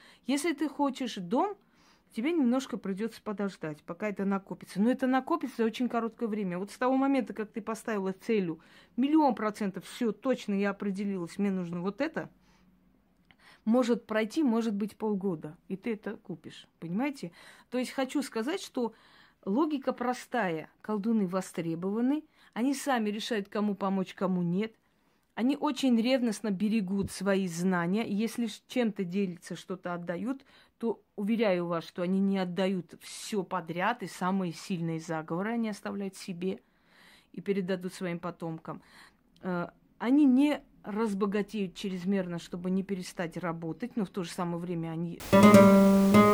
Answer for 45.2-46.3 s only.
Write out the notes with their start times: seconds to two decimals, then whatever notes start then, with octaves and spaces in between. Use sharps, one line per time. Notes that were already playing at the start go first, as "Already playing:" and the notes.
45.33 G3
45.43 G#3
45.54 G3
46.14 G#3